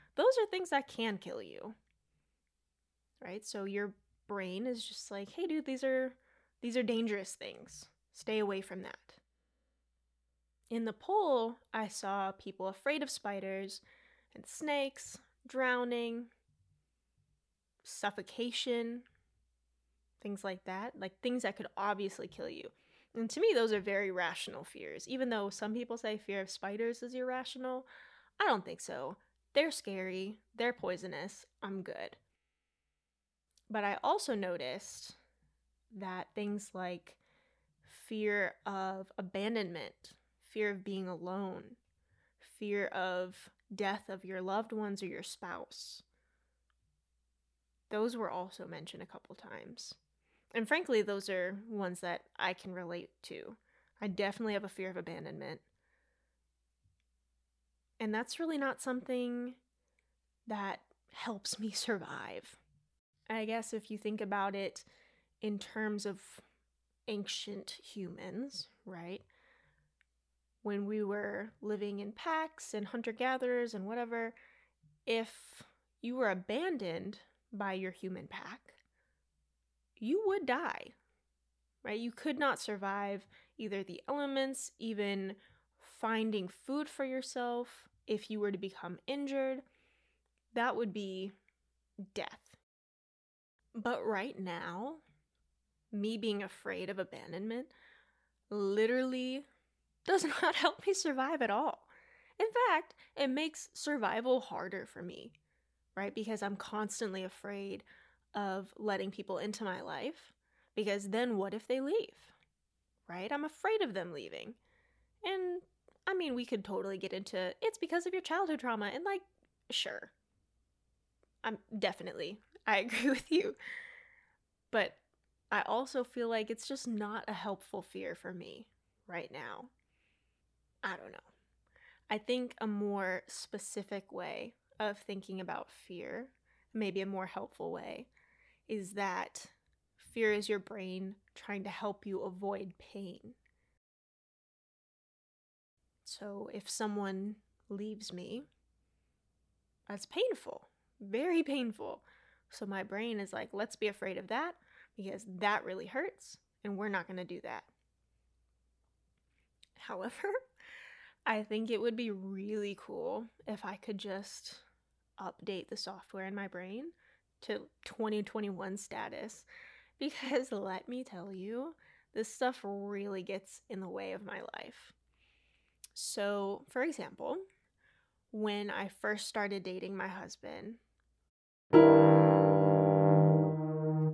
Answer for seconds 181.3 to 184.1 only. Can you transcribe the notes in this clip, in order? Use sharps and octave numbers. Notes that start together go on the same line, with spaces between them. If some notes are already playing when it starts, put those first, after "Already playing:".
G2 D#3 E4 A#4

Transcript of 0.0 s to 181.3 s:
Those are things that can kill you. Right? So your brain is just like, "Hey dude, these are these are dangerous things. Stay away from that." In the poll, I saw people afraid of spiders and snakes, drowning, suffocation, things like that, like things that could obviously kill you. And to me, those are very rational fears. Even though some people say fear of spiders is irrational, I don't think so. They're scary, they're poisonous, I'm good. But I also noticed that things like fear of abandonment, fear of being alone, fear of death of your loved ones or your spouse, those were also mentioned a couple times. And frankly, those are ones that I can relate to. I definitely have a fear of abandonment. And that's really not something that helps me survive. I guess if you think about it in terms of ancient humans, right? When we were living in packs and hunter gatherers and whatever, if you were abandoned by your human pack, you would die, right? You could not survive either the elements, even finding food for yourself. If you were to become injured, that would be death. But right now, me being afraid of abandonment literally does not help me survive at all. In fact, it makes survival harder for me, right? Because I'm constantly afraid of letting people into my life. Because then what if they leave? Right? I'm afraid of them leaving. And I mean, we could totally get into it's because of your childhood trauma. And like, sure. I'm definitely, I agree with you. But I also feel like it's just not a helpful fear for me right now. I don't know. I think a more specific way of thinking about fear, maybe a more helpful way, is that fear is your brain trying to help you avoid pain. So if someone leaves me, that's painful, very painful. So my brain is like, let's be afraid of that because that really hurts and we're not going to do that. However, I think it would be really cool if I could just update the software in my brain to 2021 status because let me tell you, this stuff really gets in the way of my life. So, for example, when I first started dating my husband,